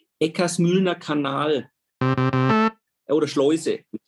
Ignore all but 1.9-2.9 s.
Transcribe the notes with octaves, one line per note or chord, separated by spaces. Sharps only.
C3
C3
C3
A3